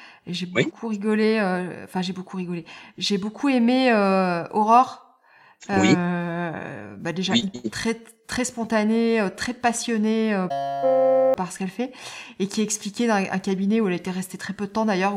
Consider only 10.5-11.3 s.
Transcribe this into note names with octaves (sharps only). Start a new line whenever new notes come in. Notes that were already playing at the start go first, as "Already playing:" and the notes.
Already playing: C#3
C4